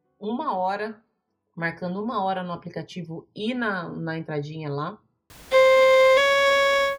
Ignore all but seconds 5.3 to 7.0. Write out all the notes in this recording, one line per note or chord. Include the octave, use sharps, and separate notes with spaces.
C5
C#5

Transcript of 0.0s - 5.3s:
uma hora marcando uma hora no aplicativo e na, na entradinha lá,